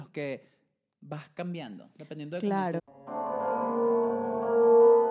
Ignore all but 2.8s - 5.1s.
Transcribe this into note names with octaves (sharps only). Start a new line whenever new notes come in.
C#3
F#3 A3 C4 D4
G#2 B3
A#3 C4
D#3 G#3
B3
C#3
F#3 A3
G#2
D#3 F#3 A3
A#2 A#3
F#3 A3 B3
C3 B3